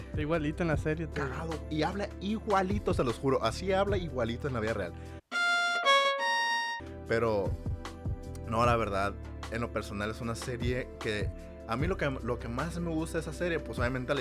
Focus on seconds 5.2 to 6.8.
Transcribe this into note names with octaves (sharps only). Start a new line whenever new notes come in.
F5
C#5
A#5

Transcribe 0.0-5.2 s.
Está Igualito en la serie. Cagado. Y habla igualito, se los juro. Así habla igualito en la vida real.